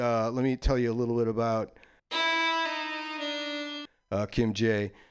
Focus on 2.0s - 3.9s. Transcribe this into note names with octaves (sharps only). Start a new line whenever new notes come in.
E4
D#4
D4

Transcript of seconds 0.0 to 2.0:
Uh, let me tell you a little bit about